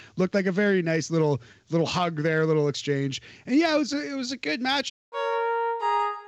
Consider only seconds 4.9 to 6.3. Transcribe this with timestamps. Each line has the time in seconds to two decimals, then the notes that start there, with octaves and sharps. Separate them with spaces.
5.14 A#4 C#5
5.81 G#4 A#5